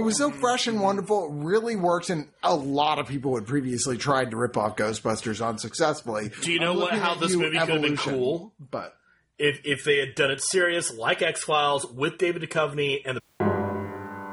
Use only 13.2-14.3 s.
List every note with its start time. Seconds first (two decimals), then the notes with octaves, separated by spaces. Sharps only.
13.40 G#2
13.45 G2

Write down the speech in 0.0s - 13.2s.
It was so fresh and wonderful. It really works, and a lot of people had previously tried to rip off Ghostbusters unsuccessfully. Do you know what- how this movie could have been cool? But If if they had done it serious, like X Files, with David Duchovny, and the